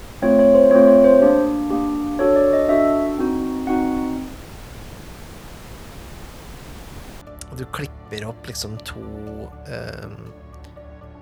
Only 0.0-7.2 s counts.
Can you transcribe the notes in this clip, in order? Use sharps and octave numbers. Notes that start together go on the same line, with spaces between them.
A3 C4 F4 C#5
C#5
C5
A3 C4 F4 C#5
C#5
C5
A#3 D4 G4
A#3 D4 G4
D4 F#4 A4 C#5
D5
D#5
D4 F#4 A4 E5
C4 D#4 F#4
C4 D#4 F#4 F#5